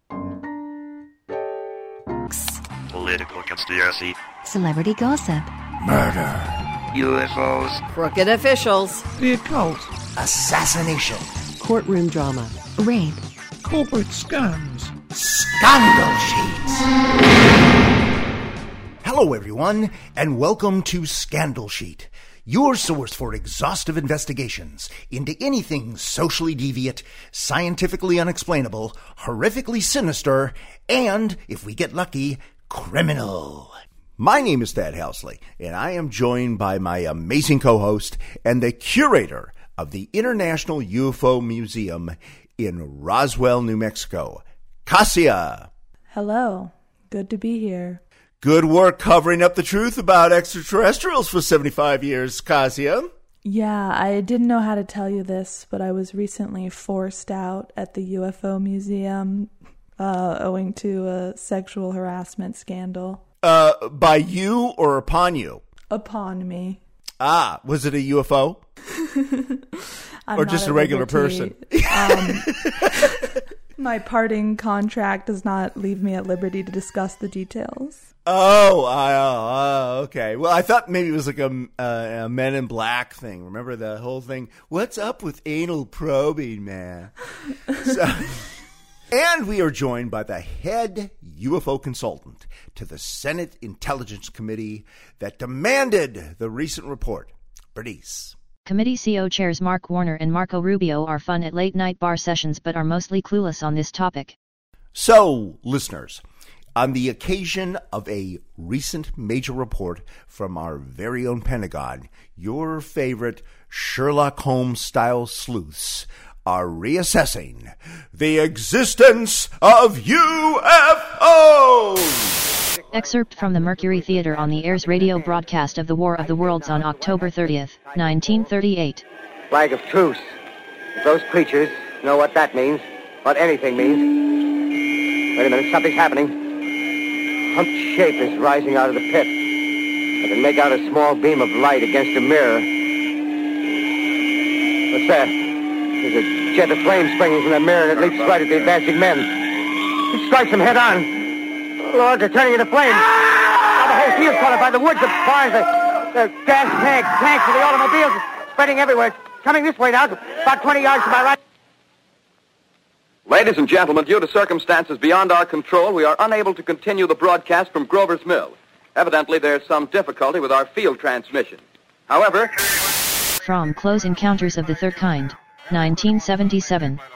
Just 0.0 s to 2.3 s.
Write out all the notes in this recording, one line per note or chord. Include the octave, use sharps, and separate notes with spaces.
G1 F#2 C6
D4 A#5 A#6
G4 A4 C#5 D#5 G5
C#2 B2 F4 A#5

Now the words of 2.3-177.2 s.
Political conspiracy. Celebrity gossip. murder, UFOs. Crooked officials. The occult, assassination, Courtroom drama. Rape. corporate scams, scandal sheets. Hello, everyone, and welcome to Scandal Sheet, your source for exhaustive investigations into anything socially deviant, scientifically unexplainable, horrifically sinister, and, if we get lucky, criminal. My name is Thad Housley, and I am joined by my amazing co host and the curator of the International UFO Museum in Roswell, New Mexico, Cassia. Hello. Good to be here. Good work covering up the truth about extraterrestrials for 75 years, Cassia. Yeah, I didn't know how to tell you this, but I was recently forced out at the UFO Museum uh, owing to a sexual harassment scandal Uh, by you or upon you? upon me. Ah, was it a UFO? Or just a regular liberty- Um, my parting contract does not leave me at liberty to discuss the details. Oh, I- oh, oh, okay. Well, I thought maybe it was like a, uh, a Men in Black thing. Remember the whole thing? What's up with anal probing, man? So, and we are joined by the head UFO consultant to the Senate Intelligence Committee that demanded the recent report, Bernice. Committee CO chairs Mark Warner and Marco Rubio are fun at late night bar sessions but are mostly clueless on this topic. So, listeners, on the occasion of a recent major report from our very own Pentagon, your favorite Sherlock Holmes style sleuths are reassessing the existence of UFOs. Excerpt from the Mercury Theater on the Air's radio broadcast of the War of the Worlds on October 30th, 1938. flag of truce. If those creatures, know what that means. What anything means. Wait a minute, something's happening. Humped shape is rising out of the pit. I can make out a small beam of light against a mirror. What's that? There's a jet of flame springing from the mirror and it leaps right at the advancing men. It strikes them head on. Lord, they're turning into flames. Now the whole field's caught up by the woods, the barns, the, the gas tanks, tanks for the automobiles, spreading everywhere. It's coming this way now, about 20 yards to my right. Ladies and gentlemen, due to circumstances beyond our control, we are unable to continue the broadcast from Grover's Mill. Evidently, there's some difficulty with our field transmission. However, From Close Encounters of the Third Kind, 1977,